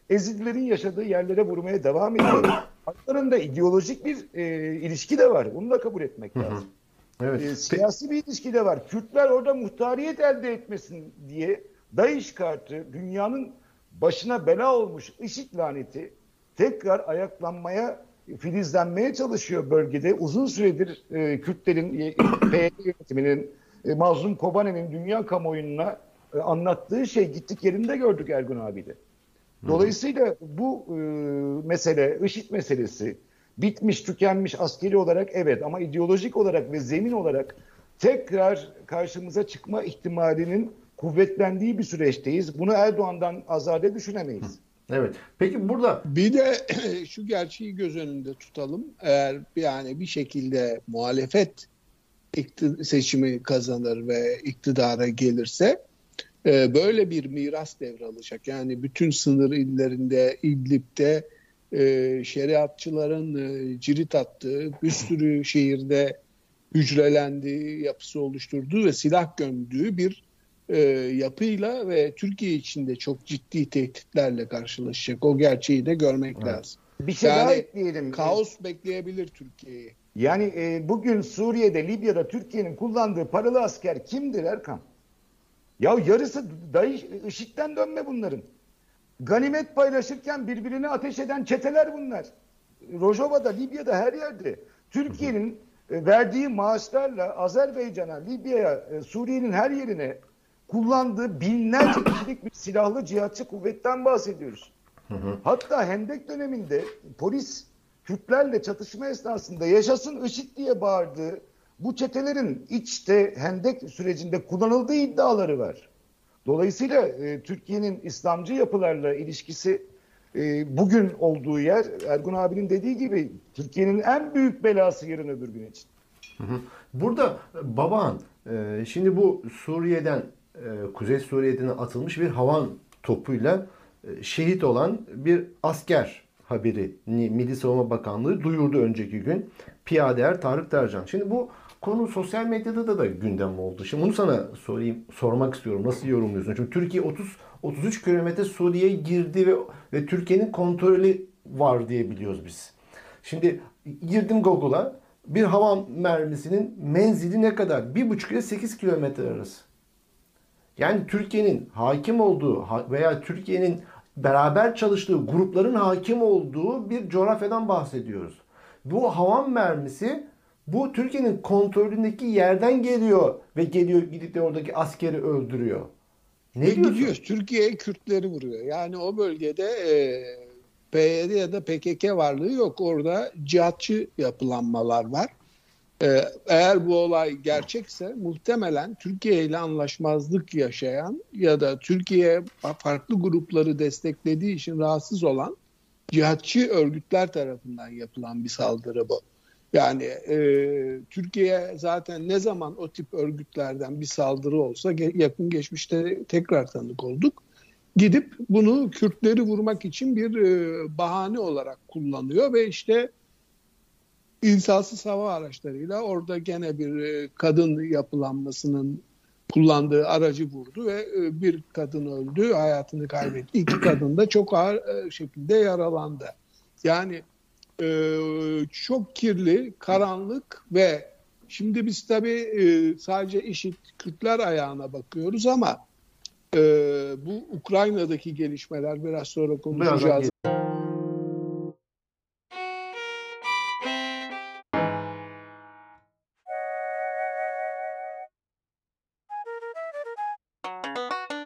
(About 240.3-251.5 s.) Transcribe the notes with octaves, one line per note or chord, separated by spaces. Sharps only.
D#3 F3
F#4
A#4
B5 D6
C4 E5
G4
G#2 E3
C#5 D#5 F#5
G#5
A#4
A#4
E5
D5
A#4
G#5
F#3
C#3
B3
F#4
D4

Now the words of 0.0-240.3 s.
Ezidilerin yaşadığı yerlere vurmaya devam ediyor. Aralarında ideolojik bir e, ilişki de var. Bunu da kabul etmek lazım. Evet. E, siyasi bir ilişki de var. Kürtler orada muhtariyet elde etmesin diye DAEŞ kartı dünyanın başına bela olmuş IŞİD laneti tekrar ayaklanmaya, filizlenmeye çalışıyor bölgede. Uzun süredir e, Kürtlerin, e, PYD yönetiminin, e, Mazlum Kobane'nin dünya kamuoyuna e, anlattığı şey gittik yerinde gördük Ergun abiyle. Dolayısıyla bu e, mesele, IŞİD meselesi bitmiş, tükenmiş askeri olarak evet ama ideolojik olarak ve zemin olarak tekrar karşımıza çıkma ihtimalinin kuvvetlendiği bir süreçteyiz. Bunu Erdoğan'dan azade düşünemeyiz. Evet. Peki burada Bir de şu gerçeği göz önünde tutalım. Eğer yani bir şekilde muhalefet seçimi kazanır ve iktidara gelirse e, böyle bir miras devralacak. Yani bütün sınır illerinde, İdlib'de e, şeriatçıların e, cirit attığı, bir sürü şehirde hücrelendiği, yapısı oluşturduğu ve silah gömdüğü bir e, yapıyla ve Türkiye içinde çok ciddi tehditlerle karşılaşacak. O gerçeği de görmek Evet. lazım. Bir şey Yani daha ekleyelim. Kaos bekleyebilir Türkiye'yi. Yani e, bugün Suriye'de, Libya'da Türkiye'nin kullandığı paralı asker kimdir Erkan? Ya yarısı DAEŞ, IŞİD'den dönme bunların. Ganimet paylaşırken birbirine ateş eden çeteler bunlar. Rojava'da, Libya'da her yerde. Türkiye'nin e, verdiği maaşlarla Azerbaycan'a, Libya'ya, e, Suriye'nin her yerine kullandığı binlerce kişilik bir silahlı cihatçı kuvvetten bahsediyoruz. Hatta Hendek döneminde polis Kürtlerle çatışma esnasında yaşasın IŞİD diye bağırdığı bu çetelerin içte Hendek sürecinde kullanıldığı iddiaları var. Dolayısıyla e, Türkiye'nin İslamcı yapılarla ilişkisi e, bugün olduğu yer Ergun abinin dediği gibi Türkiye'nin en büyük belası yarın öbür gün için. Burada Babahan e, şimdi bu Suriye'den e, Kuzey Suriye'den atılmış bir havan topuyla e, şehit olan bir asker haberi Milli Savunma Bakanlığı duyurdu önceki gün. Piyader Tarık Tercan. Şimdi bu konu sosyal medyada da, da gündem oldu. Şimdi bunu sana sorayım, sormak istiyorum. Nasıl yorumluyorsun? Çünkü Türkiye 30 33 kilometre Suriye'ye girdi ve, ve Türkiye'nin kontrolü var diye biliyoruz biz. Şimdi girdim Google'a. Bir hava mermisinin menzili ne kadar? 1,5 ile 8 kilometre arası. Yani Türkiye'nin hakim olduğu veya Türkiye'nin beraber çalıştığı grupların hakim olduğu bir coğrafyadan bahsediyoruz. Bu havan mermisi bu Türkiye'nin kontrolündeki yerden geliyor ve geliyor gidip de oradaki askeri öldürüyor. Ne diyorsun? gidiyor. Türkiye Kürtleri vuruyor. Yani o bölgede e, PYD ya da PKK varlığı yok. Orada cihatçı yapılanmalar var. E, eğer bu olay gerçekse muhtemelen Türkiye ile anlaşmazlık yaşayan ya da Türkiye farklı grupları desteklediği için rahatsız olan cihatçı örgütler tarafından yapılan bir saldırı bu. Yani e, Türkiye zaten ne zaman o tip örgütlerden bir saldırı olsa ge- yakın geçmişte tekrar tanık olduk. Gidip bunu Kürtleri vurmak için bir e, bahane olarak kullanıyor ve işte insansız hava araçlarıyla orada gene bir e, kadın yapılanmasının kullandığı aracı vurdu ve e, bir kadın öldü, hayatını kaybetti. İki kadın da çok ağır e, şekilde yaralandı. Yani çok kirli, karanlık ve şimdi biz tabii sadece işit Kürtler ayağına bakıyoruz ama e, bu Ukrayna'daki gelişmeler biraz sonra konuşacağız.